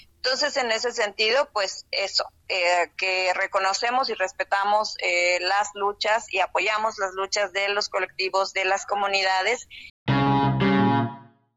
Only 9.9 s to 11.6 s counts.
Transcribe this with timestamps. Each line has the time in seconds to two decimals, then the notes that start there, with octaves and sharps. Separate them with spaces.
10.08 C2 C#3
10.26 C2
10.43 C2
10.61 C#3 G3
10.78 A#2